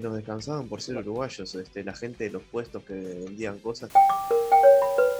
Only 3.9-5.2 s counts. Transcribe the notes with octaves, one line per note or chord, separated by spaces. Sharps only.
G5
D6
A#4
G5
C#5
B5
B4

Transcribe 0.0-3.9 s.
nos descansaban por ser uruguayos, este, la gente de los puestos que vendían cosas,